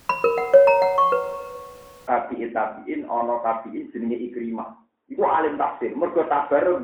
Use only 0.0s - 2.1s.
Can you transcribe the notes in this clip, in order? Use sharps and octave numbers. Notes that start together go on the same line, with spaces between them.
B5
A#4
F#5
C#5
A#5
F#5
C#6
B4